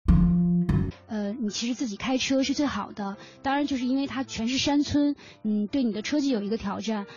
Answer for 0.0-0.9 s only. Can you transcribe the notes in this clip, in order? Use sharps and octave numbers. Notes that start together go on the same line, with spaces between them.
F3
F#2